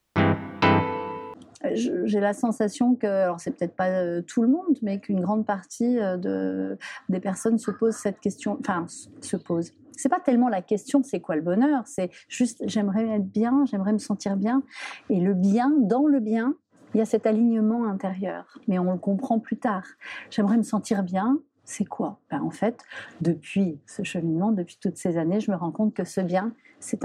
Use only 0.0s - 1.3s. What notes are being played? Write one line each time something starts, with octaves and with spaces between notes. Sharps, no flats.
G2 E3 G#3 C4
G2 E3 G#3 C4 A4 B4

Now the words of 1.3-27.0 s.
j'ai la sensation que, alors c'est peut-être pas tout le monde, mais qu'une grande partie de, des personnes se posent cette question, enfin se posent. C'est pas tellement la question, c'est quoi le bonheur, c'est juste j'aimerais être bien, j'aimerais me sentir bien, et le bien, dans le bien, il y a cet alignement intérieur, mais on le comprend plus tard. J'aimerais me sentir bien, c'est quoi? Ben, En fait, depuis ce cheminement, depuis toutes ces années, je me rends compte que ce bien, c'est